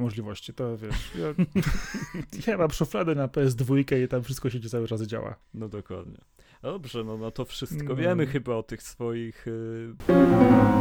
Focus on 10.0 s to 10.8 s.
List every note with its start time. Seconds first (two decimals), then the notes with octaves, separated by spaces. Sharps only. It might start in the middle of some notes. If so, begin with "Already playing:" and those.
10.09 F3 C#4
10.19 C4
10.30 A2 C4
10.41 B3
10.50 G#2 C4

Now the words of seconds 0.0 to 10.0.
możliwości, to wiesz, ja, ja mam szufladę na PS2 i tam wszystko się cały czas działa. No dokładnie. Dobrze, no, no to wszystko no. wiemy chyba o tych swoich y,